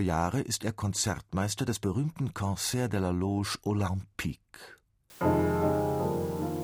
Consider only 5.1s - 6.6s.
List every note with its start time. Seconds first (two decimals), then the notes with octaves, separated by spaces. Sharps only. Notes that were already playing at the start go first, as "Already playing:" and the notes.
5.21 F2 C3 D#3 G#3 D#4
5.61 C#3 G#3 D#4 G4
6.00 F2 D#3 G3 A#3
6.39 D#3 A#3 F4 A#4